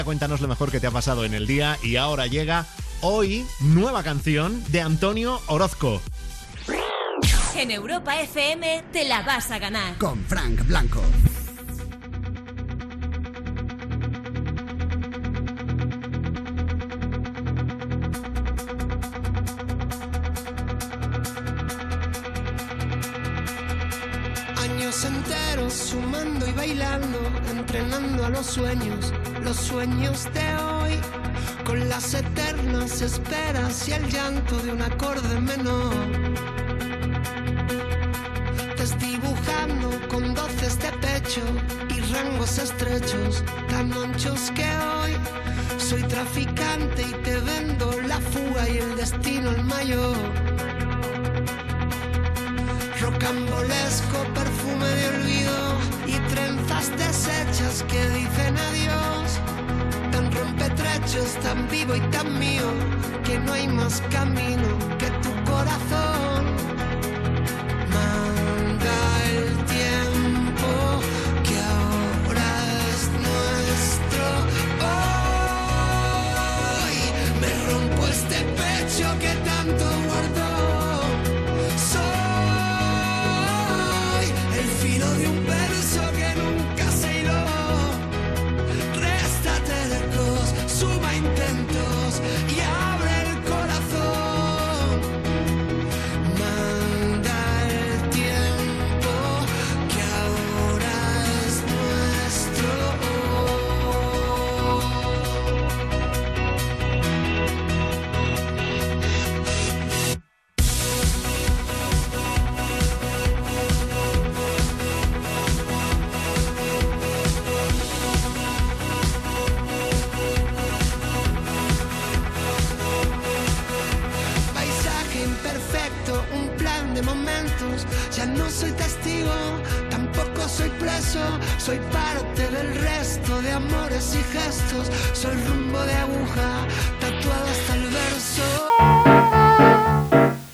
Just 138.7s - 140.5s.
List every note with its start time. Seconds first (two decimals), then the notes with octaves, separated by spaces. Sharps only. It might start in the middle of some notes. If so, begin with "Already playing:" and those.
Already playing: A#4
138.79 D2
139.05 C#3 G3 A#3 E4
139.32 D2 A4
139.59 C#3 G3 A#3 E4
139.86 D2
140.12 C#3 G3 A#3 E4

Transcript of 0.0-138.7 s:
Cuéntanos lo mejor que te ha pasado en el día. Y ahora llega hoy nueva canción de Antonio Orozco. En Europa FM te la vas a ganar. Con Frank Blanco. Entrenando a los sueños, los sueños de hoy, con las eternas esperas y el llanto de un acorde menor. Desdibujando con doces de pecho y rangos estrechos, tan anchos que hoy soy traficante y te vendo la fuga y el destino el mayor rocambolesco perfume de olvido y trenzas deshechas que dicen adiós. Tan rompetrechos, tan vivo y tan mío, que no hay más camino que tu corazón. Manda el tiempo que ahora es nuestro. Hoy me rompo este pecho que tanto guardó. Soy parte del resto de amores y gestos. Soy rumbo de aguja, tatuado hasta el verso.